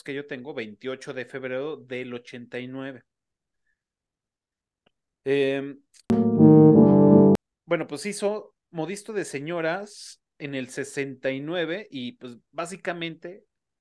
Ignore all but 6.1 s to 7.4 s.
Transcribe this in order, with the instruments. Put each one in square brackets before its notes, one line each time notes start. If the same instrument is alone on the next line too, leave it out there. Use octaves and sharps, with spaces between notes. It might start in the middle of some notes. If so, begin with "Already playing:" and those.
Already playing: [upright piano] A2 F#3 A#3
[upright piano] A2 F#3 A#3 [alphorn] D#3
[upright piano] G2 E3 G3 [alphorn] D3
[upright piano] E3 G3